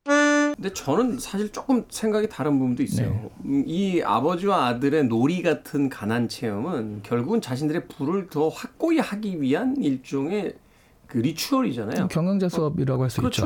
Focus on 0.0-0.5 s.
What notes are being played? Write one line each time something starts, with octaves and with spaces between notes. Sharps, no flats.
D4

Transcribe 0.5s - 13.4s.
근데 저는 사실 조금 생각이 다른 부분도 있어요. 네. 음, 이 아버지와 아들의 놀이 같은 가난 체험은 결국은 자신들의 부를 더 확고히 하기 위한 일종의 그 리추얼이잖아요. 경영자 수업이라고 할수 그렇죠.